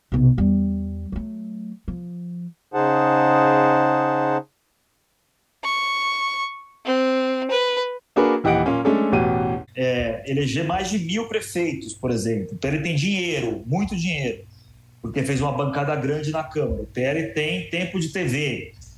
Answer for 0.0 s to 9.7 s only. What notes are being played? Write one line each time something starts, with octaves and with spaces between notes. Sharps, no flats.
B1 C3
E2 G3
F#3 A3
F3
C#3 D#4 G#4 C5 F#5 A5
C#6
C4
B4
A#3 D4 F#4 G#4 A#4 B4
D#1 E3 G4 D#5 F#5 D7
A#2 A#3 C#4
G#3 A3 C#4 D4 A4
A1 E2 B2 G4 D#7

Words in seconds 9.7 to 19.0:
É, eleger mais de mil prefeitos, por exemplo. O PL tem dinheiro, muito dinheiro, porque fez uma bancada grande na Câmara. O PL tem tempo de TV.